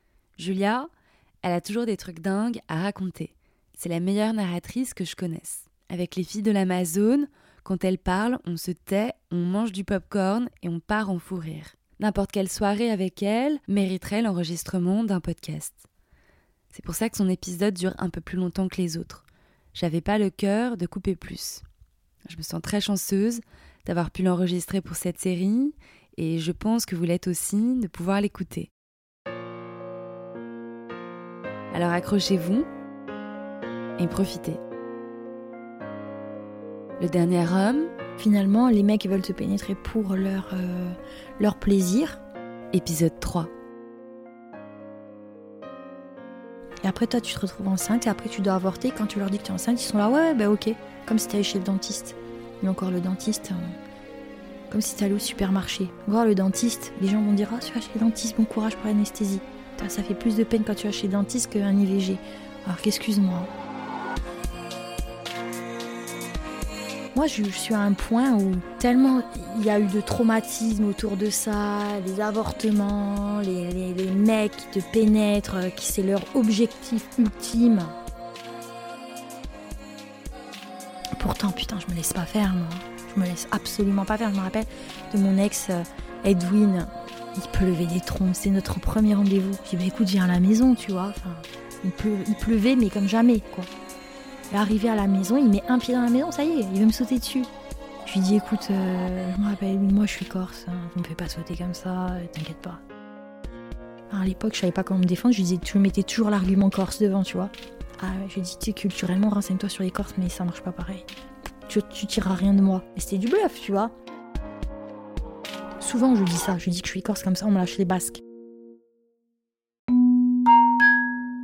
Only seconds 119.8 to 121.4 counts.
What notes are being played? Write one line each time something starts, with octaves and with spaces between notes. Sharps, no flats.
B3
A#5
G#6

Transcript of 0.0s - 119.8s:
Julia, elle a toujours des trucs dingues à raconter. C'est la meilleure narratrice que je connaisse. Avec les filles de l'Amazone, quand elle parle, on se tait, on mange du popcorn et on part en fou rire. N'importe quelle soirée avec elle mériterait l'enregistrement d'un podcast. C'est pour ça que son épisode dure un peu plus longtemps que les autres. J'avais pas le cœur de couper plus. Je me sens très chanceuse d'avoir pu l'enregistrer pour cette série et je pense que vous l'êtes aussi de pouvoir l'écouter. Alors accrochez-vous et profitez. Le dernier homme. Finalement, les mecs veulent te pénétrer pour leur, euh, leur plaisir. Épisode 3. Et après, toi, tu te retrouves enceinte et après, tu dois avorter. Quand tu leur dis que tu es enceinte, ils sont là, ouais, bah ok. Comme si t'allais chez le dentiste. Mais encore le dentiste, euh, comme si t'allais au supermarché. Voir le dentiste, les gens vont dire, ah, tu vas chez le dentiste, bon courage pour l'anesthésie. Ça fait plus de peine quand tu vas chez le dentiste qu'un IVG. Alors qu'excuse-moi. Moi, je, suis à un point où tellement il y a eu de traumatisme autour de ça, les avortements, les, mecs qui te pénètrent, qui c'est leur objectif ultime. Pourtant, putain, je me laisse pas faire, moi. Je me laisse absolument pas faire. Je me rappelle de mon ex euh, Edwin. Il pleuvait des trompes, c'est notre premier rendez-vous. Je dis, bah écoute, viens à la maison, tu vois. Il, il pleuvait, mais comme jamais, quoi. Arrivé à la maison, il met un pied dans la maison, ça y est, il veut me sauter dessus. Je lui dis écoute, euh, je me rappelle, moi je suis corse, hein, vous me fais pas sauter comme ça, t'inquiète pas. à l'époque, je savais pas comment me défendre, je lui disais, tu mettais toujours l'argument corse devant, tu vois. Ah je lui dis, tu sais, culturellement, renseigne-toi sur les corses, mais ça marche pas pareil. Tu, tu tireras rien de moi. Et c'était du bluff, tu vois. Souvent, je dis ça, je dis que je suis corse comme ça, on me lâche les basques.